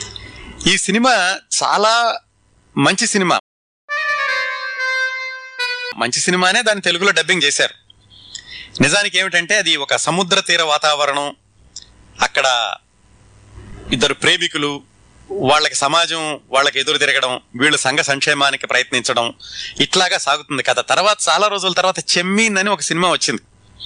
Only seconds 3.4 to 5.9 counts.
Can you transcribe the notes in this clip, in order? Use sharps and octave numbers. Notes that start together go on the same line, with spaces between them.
D5
D#5
D5
C#5
C5
C5
B4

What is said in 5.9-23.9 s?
మంచి సినిమానే దాన్ని తెలుగులో డబ్బింగ్ చేశారు. నిజానికి ఏమిటంటే అది ఒక సముద్ర తీర వాతావరణం. అక్కడ ఇద్దరు ప్రేమికులు వాళ్ళకి సమాజం వాళ్ళకి ఎదురు తిరగడం వీళ్ళు సంఘ సంక్షేమానికి ప్రయత్నించడం ఇట్లాగా సాగుతుంది కథ. తర్వాత చాలా రోజుల తర్వాత చెమ్మీన్ అని ఒక సినిమా వచ్చింది